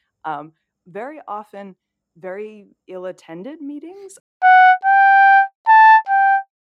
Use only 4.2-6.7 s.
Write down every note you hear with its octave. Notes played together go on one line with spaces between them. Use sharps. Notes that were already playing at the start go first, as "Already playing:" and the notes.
F#5
G5
A5
G5